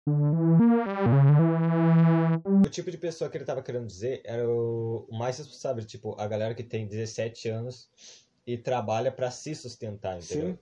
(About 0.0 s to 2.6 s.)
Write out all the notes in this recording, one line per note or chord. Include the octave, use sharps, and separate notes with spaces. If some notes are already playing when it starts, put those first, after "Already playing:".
D3
E3
A#3
G3
A#2
C#3
D3
E3
G3